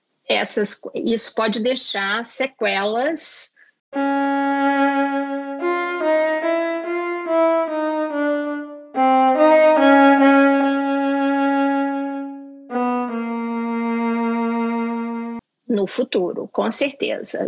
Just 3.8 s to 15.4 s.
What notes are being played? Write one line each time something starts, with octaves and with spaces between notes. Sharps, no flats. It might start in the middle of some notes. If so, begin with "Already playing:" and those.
C#4
F4
D#4
E4
F4
E4
D#4
D4
C4
D#4
C#4
C#4
C#4
B3
A#3